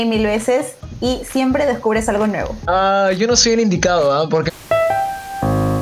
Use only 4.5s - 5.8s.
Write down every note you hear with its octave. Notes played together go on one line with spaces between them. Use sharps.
E5
G5
G#1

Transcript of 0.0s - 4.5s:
y mil veces y siempre descubres algo nuevo. Ah, yo no soy el indicado, ¿ah? porque